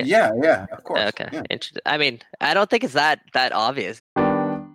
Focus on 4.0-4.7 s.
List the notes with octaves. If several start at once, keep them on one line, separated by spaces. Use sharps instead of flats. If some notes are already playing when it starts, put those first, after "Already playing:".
D#3 G3 B3 D4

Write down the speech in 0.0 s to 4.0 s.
Yeah, yeah, of course. Okay. Yeah. I mean, I don't think it's that that obvious.